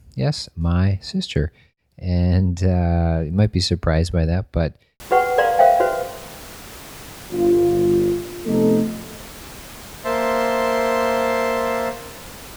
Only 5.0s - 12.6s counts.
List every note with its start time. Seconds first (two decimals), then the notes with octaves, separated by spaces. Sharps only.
5.11 F#4 G4 B4 F#5 G5 C#6
5.38 A#4 B4 D5 F5 A#5 C6
5.59 A#4 C5 E5 F5 G5
5.80 F#4 B4 C5
7.32 G1 F4
8.46 C3 F3 A3 B3 D#4 A4
10.05 A#3 C5 E5 A5 C6